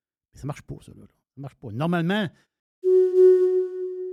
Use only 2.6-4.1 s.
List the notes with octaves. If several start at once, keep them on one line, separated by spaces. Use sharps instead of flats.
F#4
F#4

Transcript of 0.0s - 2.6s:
Mais ça marche pas, ça, là. Ça marche pas. Normalement,